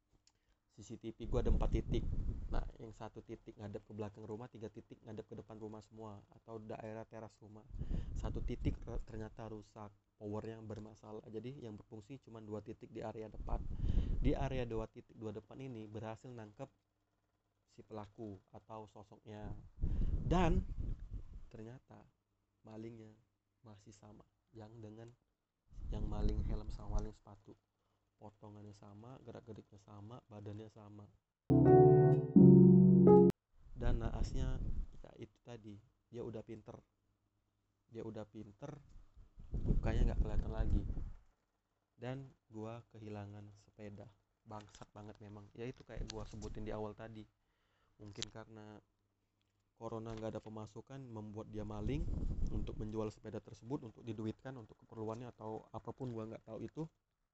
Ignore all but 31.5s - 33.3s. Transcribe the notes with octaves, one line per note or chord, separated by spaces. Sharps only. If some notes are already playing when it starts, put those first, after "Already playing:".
Already playing: D2 C3 E3
F#4
C#2 C#3 F#3
G#4